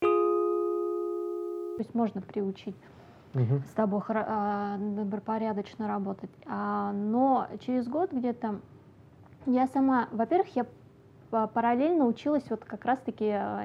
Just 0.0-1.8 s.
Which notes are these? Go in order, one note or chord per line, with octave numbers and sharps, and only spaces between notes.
F4 G#4 D#6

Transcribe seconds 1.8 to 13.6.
есть можно приучить Мгм. с тобой а, добропорядочно работать. А, но через год где-то я сама, во-первых, я параллельно училась вот как раз-таки а,